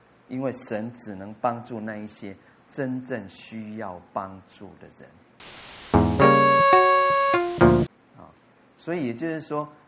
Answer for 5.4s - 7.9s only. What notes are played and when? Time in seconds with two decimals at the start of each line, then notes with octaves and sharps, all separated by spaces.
5.94 E2 G#2
6.20 C#3 G3 A#3 C#5
6.73 F#4
7.34 F4 F5
7.61 D2 A#2 F3